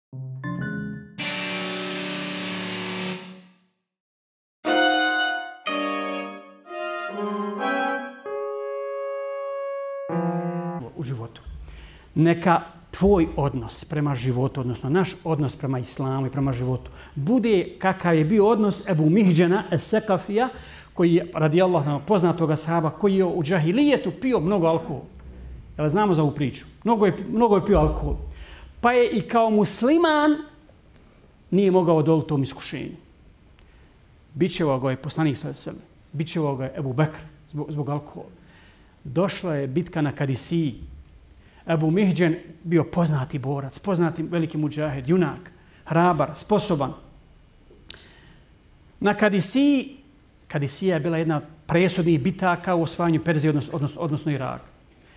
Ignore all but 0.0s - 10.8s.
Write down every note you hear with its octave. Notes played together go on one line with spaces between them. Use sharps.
C3
C#2 C3 F3 D4 C6 A6
E2 C#3 G#3 F#6 A6
F#3 D4
D#4 F4 C5 F#5 F#6
G3 A#3 D4 C#5 D#5
F4 D#5 F5
G3 G#3 G#4 C6
B3 C#4 C#5 E5 G5 G#5
G#4 C#5
E3 F3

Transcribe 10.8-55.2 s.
u životu. Neka tvoj odnos prema životu, odnosno naš odnos prema islamu i prema životu, bude kakav je bio odnos Ebu Mihđana Esekafija, koji je, radi Allah, poznatog sahaba, koji je u džahilijetu pio mnogo alkohol. Jel znamo za ovu priču? Mnogo je, mnogo je pio alkohol. Pa je i kao musliman nije mogao odoliti tom iskušenju. Bićevao ga je poslanik sa sebe. Bićevao ga je Ebu Bekr zbog, zbog alkohola. Došla je bitka na Kadisiji, Abu Mihđen bio poznati borac, poznati veliki muđahed, junak, hrabar, sposoban. Na Kadisiji, Kadisija je bila jedna od presudnih bitaka u osvajanju Perzije, odnosno, odnosno, odnosno Iraka.